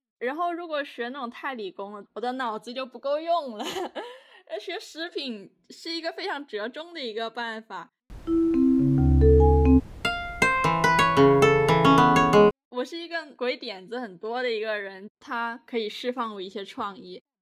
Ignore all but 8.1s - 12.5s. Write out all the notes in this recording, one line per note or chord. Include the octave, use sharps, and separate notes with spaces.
E4
C4
C#3
D2
A4
G#5
C4
F5
C5
E3
B4
C#5
C#3
A4
E3
C#4
B3
C#5
G#3